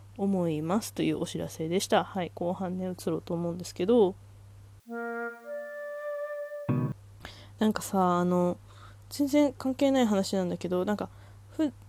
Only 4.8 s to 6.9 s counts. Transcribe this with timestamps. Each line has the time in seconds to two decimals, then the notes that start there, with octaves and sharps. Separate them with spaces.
4.87 A#3
5.45 D5
6.69 C#2 B2 D#3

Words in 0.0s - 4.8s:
思いますというお知らせでした。はい、後半ね、移ろうと思うんですけど、